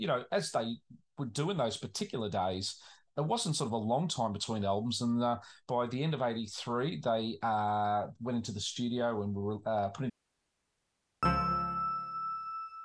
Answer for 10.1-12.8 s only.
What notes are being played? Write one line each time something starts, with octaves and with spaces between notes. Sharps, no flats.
C#2 F3 E6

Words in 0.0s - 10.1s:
you know, as they were doing those particular days, it wasn't sort of a long time between albums. And uh, by the end of 83, they uh, went into the studio and were uh, putting